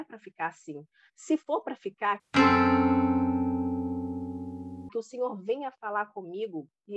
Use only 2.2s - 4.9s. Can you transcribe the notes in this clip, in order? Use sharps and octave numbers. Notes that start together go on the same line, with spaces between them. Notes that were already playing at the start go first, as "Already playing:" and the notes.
F#2 C4 A4